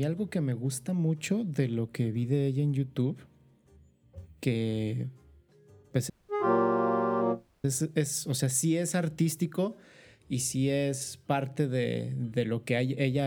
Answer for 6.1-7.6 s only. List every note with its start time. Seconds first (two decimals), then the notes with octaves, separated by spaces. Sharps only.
6.31 G#4
6.41 A#2 F#3 A#3 F4 G4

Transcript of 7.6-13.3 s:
es, o sea, sí es artístico y sí es parte de, de lo que ella